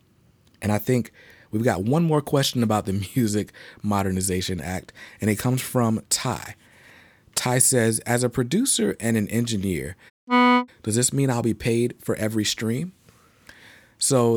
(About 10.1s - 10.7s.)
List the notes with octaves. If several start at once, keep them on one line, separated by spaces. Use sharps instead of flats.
B3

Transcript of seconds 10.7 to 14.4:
does this mean I'll be paid for every stream? So